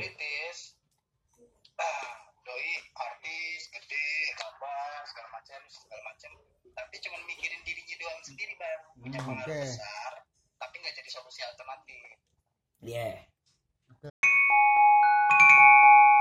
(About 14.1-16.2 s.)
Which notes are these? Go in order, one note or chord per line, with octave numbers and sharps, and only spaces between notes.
C#6 C#7 D#7
G#5
G#5
F#6
C#6 D#7
D7
C#7 D#7
G#5
G#5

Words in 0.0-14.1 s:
selebritis ah, doi artis gede gambar segala macam segala macam tapi cuma mikirin dirinya doang sendiri bang punya Hmm, pengaruh oke. besar tapi nggak jadi solusi alternatif Iya. Oke